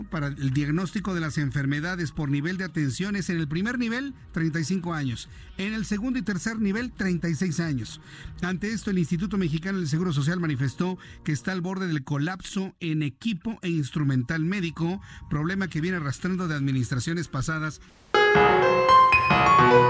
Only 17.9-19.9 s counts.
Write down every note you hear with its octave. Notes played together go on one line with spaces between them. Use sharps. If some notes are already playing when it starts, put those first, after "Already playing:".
G#4
C2
F#3
C5
C6
D#7
C2
C#6
B2
B4